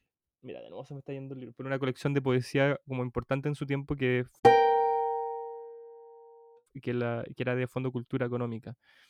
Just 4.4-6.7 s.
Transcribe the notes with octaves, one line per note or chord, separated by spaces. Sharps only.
A#4 G5